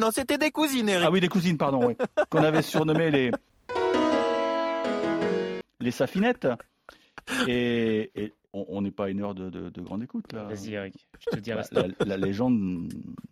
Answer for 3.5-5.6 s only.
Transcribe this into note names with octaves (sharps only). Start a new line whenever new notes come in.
B4
E4 F#4 A#4
B3 D#4
A#3 C#4
G#3 B3
E3 G#3
F#3 A#3